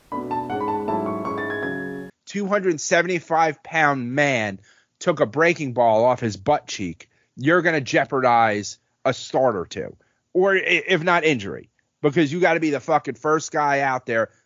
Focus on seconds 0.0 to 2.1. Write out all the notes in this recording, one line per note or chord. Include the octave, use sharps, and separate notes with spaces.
B2 A3 D4 B5
A5
G#2 G#3 C#4 F#5
B5
A5
G#2 F#3 A3 C#4 E4 A5
C#6
G#2 G#3 C#4 E4 C#6
A6
G#6
C#3 F#3 C#4 G#6